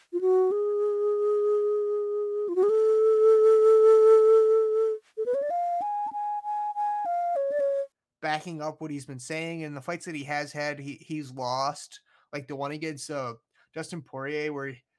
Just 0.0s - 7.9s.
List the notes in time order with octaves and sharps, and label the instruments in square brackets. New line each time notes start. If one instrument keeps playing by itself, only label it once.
[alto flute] F4
F#4
G#4
F4
F#4
G#4
A4
A4
B4
C#5
D5
F5
G#5
A5
G#5
G#5
G#5
F5
C#5
D5
C#5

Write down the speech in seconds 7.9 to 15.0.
backing up what he's been saying and the fights that he has had he he's lost like the one against uh Dustin Poirier where